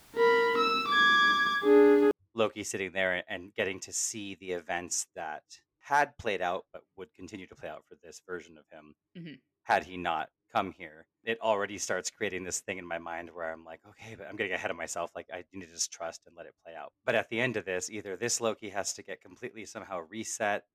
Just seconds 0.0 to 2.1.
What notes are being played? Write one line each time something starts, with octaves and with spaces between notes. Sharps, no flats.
A#4 B5
E6
D6 G#6
D4 G#4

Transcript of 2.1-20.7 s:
Loki sitting there and getting to see the events that had played out but would continue to play out for this version of him Mhm. had he not come here. It already starts creating this thing in my mind where I'm like, okay, but I'm getting ahead of myself. Like I need to just trust and let it play out. But at the end of this, either this Loki has to get completely somehow reset